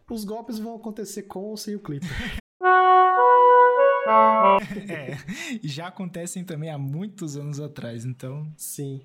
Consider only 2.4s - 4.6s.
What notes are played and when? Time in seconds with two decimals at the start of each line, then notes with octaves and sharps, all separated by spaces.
2.63 F#4
3.18 B4
3.78 C#5
4.07 A3
4.42 G3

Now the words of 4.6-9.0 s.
É, e já acontecem também há muitos anos atrás, então Sim.